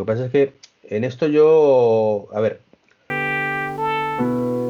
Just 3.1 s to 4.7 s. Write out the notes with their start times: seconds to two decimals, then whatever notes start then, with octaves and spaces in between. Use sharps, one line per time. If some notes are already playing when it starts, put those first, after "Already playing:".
Already playing: D3 B3 G4
3.78 A4
4.18 B2 B3 E4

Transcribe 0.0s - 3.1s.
que pasa es que en esto yo, a ver,